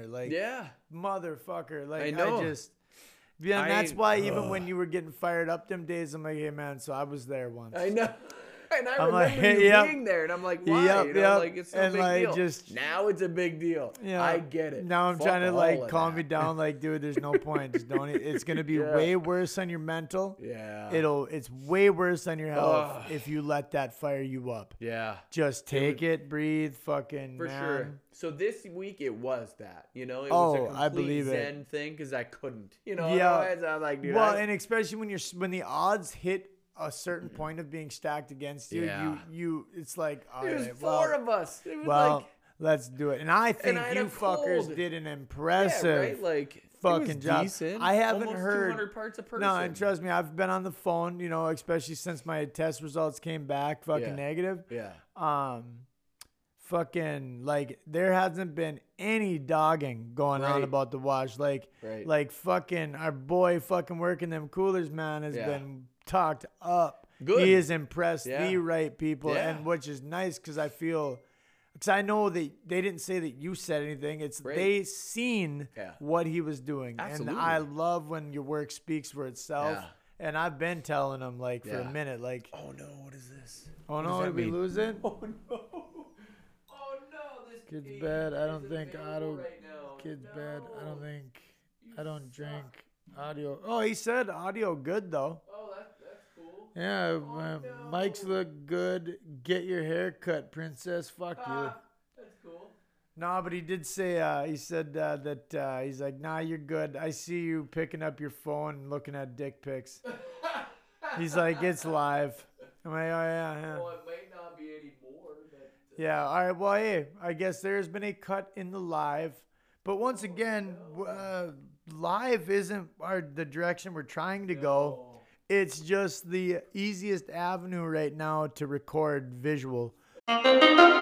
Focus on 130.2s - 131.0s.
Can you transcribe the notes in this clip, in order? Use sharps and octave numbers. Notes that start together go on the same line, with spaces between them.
A#3
C4
D#4
F4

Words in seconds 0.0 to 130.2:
Like, yeah, motherfucker. Like I I, know. just yeah, and I- that's why even ugh. when you were getting fired up them days, I'm like, hey man, so I was there once. I know. And I I'm remember like, you yep. being there, and I'm like, why? Yep, know, yep. like it's no And, big like, deal. just- now it's a big deal. Yeah. I get it. Now I'm Fuck trying to like calm me down. Like, dude, there's no point. Just don't. It's gonna be Yeah. way worse on your mental. Yeah. It'll. It's way worse on your health Ugh. if you let that fire you up. Yeah. Just take it, breathe, fucking For man. sure. So this week it was that, you know, it Oh, was a oh, complete I believe it. Zen thing because I couldn't, you know. Yeah. I was like, dude, well, I- and especially when you're when the odds hit a certain point of being stacked against you, Yeah. you you it's like all was right, four well, of us. Well, like, let's do it. And I think I you fuckers cold. did an yeah, impressive right? Like, fucking job. Decent. I haven't Almost heard 200 parts a person. No, and trust me, I've been on the phone, you know, especially since my test results came back fucking Yeah. negative. Yeah. Um fucking like there hasn't been any dogging going on about the watch. Like Right. like fucking our boy fucking working them coolers, man, has Yeah. been talked up. Good. He has impressed Yeah. the right people, Yeah. and which is nice because I feel because I know that they didn't say that you said anything. It's Right. they seen Yeah. what he was doing, Absolutely. and I love when your work speaks for itself. And I've been telling them like for a minute, like, Oh no, what is this? oh What no, did we mean? lose it? Oh no. Oh no, this Kid's bed. I don't think auto. right. Kid's bad. I don't think. You I don't suck. drink audio. Oh, he said audio good though. Oh, that, that's. Yeah, Oh, uh, no. Mike's look good. Get your hair cut, princess. Fuck you. Ah, that's cool. No, but he did say uh, he said uh, that uh, he's like, nah, you're good. I see you picking up your phone and looking at dick pics. he's like, it's live. I'm like, oh yeah, yeah. Well, it might not be anymore, but uh, Yeah. All right. Well, hey, I guess there's been a cut in the live, but once again, w uh, live isn't our the direction we're trying to go. It's just the easiest avenue right now to record visual.